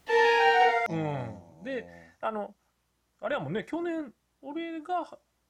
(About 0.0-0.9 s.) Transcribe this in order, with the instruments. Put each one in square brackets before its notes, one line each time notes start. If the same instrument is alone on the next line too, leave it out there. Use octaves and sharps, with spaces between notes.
[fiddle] A#4 [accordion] A5
[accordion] G#5
G5
F#5
F5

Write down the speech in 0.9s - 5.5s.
うん、であのあれはもうね去年俺が